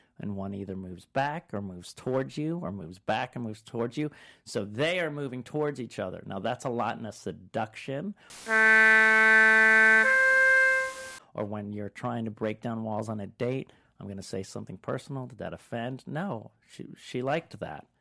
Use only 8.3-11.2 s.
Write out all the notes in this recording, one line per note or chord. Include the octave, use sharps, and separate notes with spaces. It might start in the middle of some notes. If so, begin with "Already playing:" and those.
A3
C5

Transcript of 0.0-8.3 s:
and one either moves back or moves towards you, or moves back and moves towards you. So they are moving towards each other. Now that's a lot in a seduction,